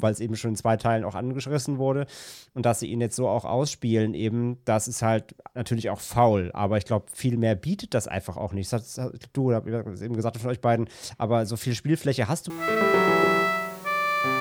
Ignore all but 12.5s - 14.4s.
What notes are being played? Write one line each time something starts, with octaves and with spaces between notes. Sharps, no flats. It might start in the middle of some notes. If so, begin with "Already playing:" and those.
Already playing: E3
E5
A3
G3 E5
F#3
E3
F#3
D5
C3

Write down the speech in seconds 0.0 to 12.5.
weil es eben schon in zwei Teilen auch angerissen wurde. Und dass sie ihn jetzt so auch ausspielen, eben, das ist halt natürlich auch faul. Aber ich glaube, viel mehr bietet das einfach auch nicht. Das hat du oder eben gesagt von euch beiden, aber so viel Spielfläche hast du